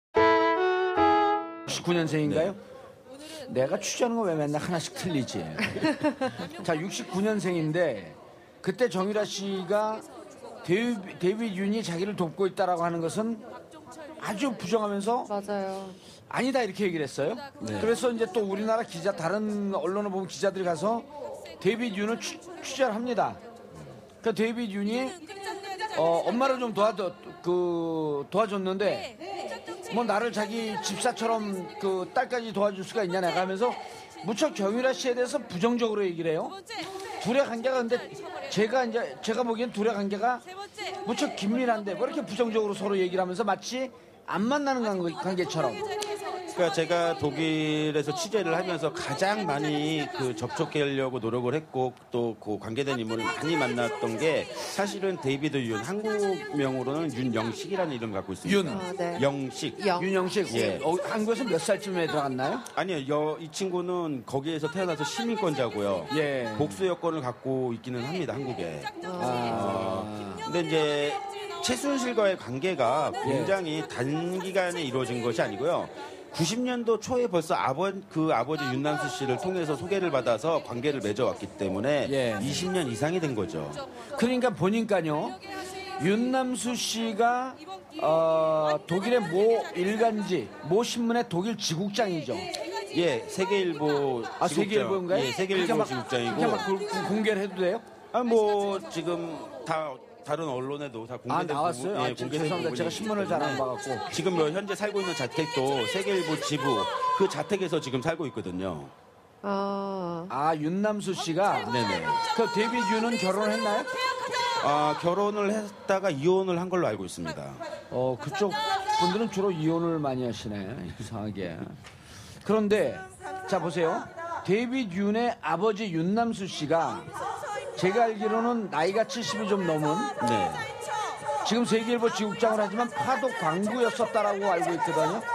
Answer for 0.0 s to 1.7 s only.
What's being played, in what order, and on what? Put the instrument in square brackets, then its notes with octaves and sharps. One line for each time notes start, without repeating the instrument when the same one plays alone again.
[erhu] E4 [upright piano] A4
[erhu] F#4
[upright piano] E4 [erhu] G#4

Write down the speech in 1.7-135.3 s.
69년생인가요? 내가 취재하는 거 왜 맨날 하나씩 틀리지? 자, 69년생인데 그때 정유라 씨가 데이빗, 데이빗 윤이 자기를 돕고 있다라고 하는 것은 아주 부정하면서 맞아요. 아니다 이렇게 얘기를 했어요. 그래서 이제 또 우리나라 기자 다른 언론을 보면 기자들이 가서 데이빗 윤을 취, 취재를 합니다. 그러니까 데이빗 윤이 어, 엄마를 좀 도와줘 그 도와줬는데 뭐 나를 자기 집사처럼 그 딸까지 도와줄 수가 있냐 내가 하면서 무척 정유라 씨에 대해서 부정적으로 얘기를 해요. 둘의 관계가 근데 제가 이제 제가 보기엔 둘의 관계가 무척 긴밀한데 왜 이렇게 부정적으로 서로 얘기를 하면서 마치 안 만나는 관계- 관계처럼 그러니까 제가 독일에서 취재를 하면서 가장 많이 그 접촉하려고 노력을 했고 또 그 관계된 인물을 많이 만났던 게 사실은 데이비드 윤 한국명으로는 윤영식이라는 이름을 갖고 있습니다. 윤. 아, 네. 영식. 영. 윤영식 예. 어, 한국에서 몇 살쯤에 들어갔나요? 아니요, 여, 이 친구는 거기에서 태어나서 시민권자고요. 예. 복수 여권을 갖고 있기는 합니다, 한국에. 아, 근데 이제 최순실과의 관계가 굉장히 단기간에 이루어진 것이 아니고요. 90년도 초에 벌써 아버 그 아버지 윤남수 씨를 통해서 소개를 받아서 관계를 맺어왔기 때문에 예. 20년 이상이 된 거죠. 그러니까 보니까요 윤남수 씨가 어, 독일의 모 일간지 모 신문의 독일 지국장이죠. 예, 세계일보 아 지국장. 세계일보인가요? 예, 세계일보 막- 지국장이고. 막 공개를 해도 돼요? 아, 뭐 지금 다 다른 언론에도 다아 공개된 나왔어요? 부분, 아, 예, 지금 공개된 죄송합니다. 부분이 제가 신문을 잘 안 봐갖고. 지금 뭐 현재 살고 있는 자택도 세계일보 지부 그 자택에서 지금 살고 있거든요. 아, 아 윤남수 씨가 네네. 그 윤은 결혼했나요? 아 결혼을 했다가 이혼을 한 걸로 알고 있습니다. 어 그쪽 분들은 주로 이혼을 많이 하시네 이상하게. 그런데 자 보세요. 데이빗 윤의 아버지 윤남수 씨가 제가 알기로는 나이가 70이 좀 넘은 네. 지금 세계일보 지국장을 하지만 파독 광부였었다라고 알고 있거든요.